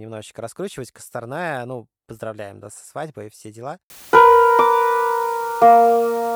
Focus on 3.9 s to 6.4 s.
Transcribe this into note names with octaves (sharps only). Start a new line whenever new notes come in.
A#4 B4
D6
A#3